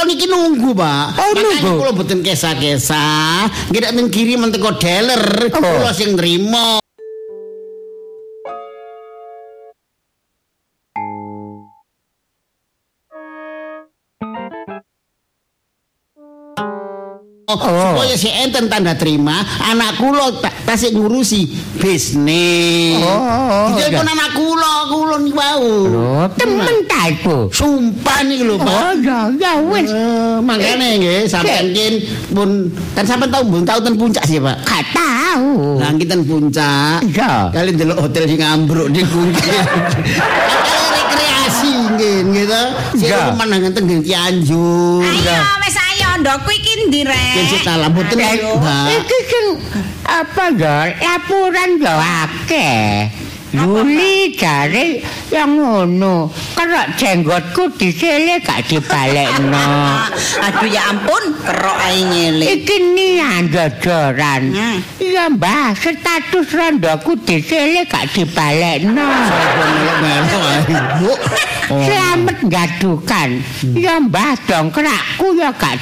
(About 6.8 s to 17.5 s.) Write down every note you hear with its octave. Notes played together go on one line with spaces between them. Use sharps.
A4
G3
C#5 F5 D#6
G#2 G#5 A5 C7
D#4 C#5 D#5
A3 D#6
G3 A#3 C5 F5 A#5
E4 A4
G3 G4 G#4 E5 G#5
D4
G3 G#3